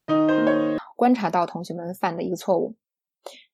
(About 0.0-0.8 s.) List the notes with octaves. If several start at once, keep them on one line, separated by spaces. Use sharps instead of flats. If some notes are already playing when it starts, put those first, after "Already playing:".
D#3 D#4 D#5
C5
A#3
C#5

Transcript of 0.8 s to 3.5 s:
观察到同学们犯的一个错误。